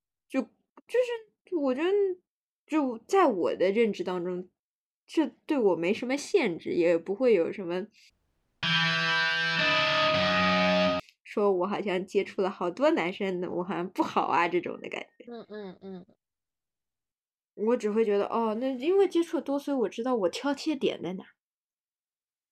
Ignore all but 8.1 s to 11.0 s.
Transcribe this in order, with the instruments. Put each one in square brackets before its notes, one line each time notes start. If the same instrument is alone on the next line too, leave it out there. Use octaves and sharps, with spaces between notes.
[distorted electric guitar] E3 [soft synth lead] G6
[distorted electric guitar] D4 E4 [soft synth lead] D#5
[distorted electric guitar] F#2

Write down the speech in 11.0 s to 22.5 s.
说我好像接触了好多男生的，我好像不好啊这种的感觉。嗯嗯嗯，我只会觉得哦，那因为接触的多，所以我知道我挑剔点在哪，